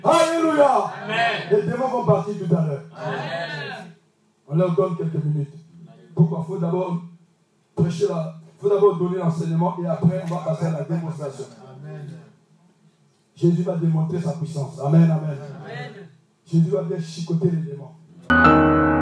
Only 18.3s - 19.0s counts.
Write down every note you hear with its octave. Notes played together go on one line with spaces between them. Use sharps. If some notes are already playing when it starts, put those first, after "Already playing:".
Already playing: E2 C#4 D#6 F#6
D#3 E6